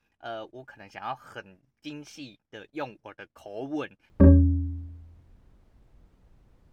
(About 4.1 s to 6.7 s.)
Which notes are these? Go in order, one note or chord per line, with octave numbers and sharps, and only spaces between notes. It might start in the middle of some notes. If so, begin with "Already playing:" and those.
E2 G3 C#4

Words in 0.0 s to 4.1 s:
呃，我可能想要很精细的用我的口吻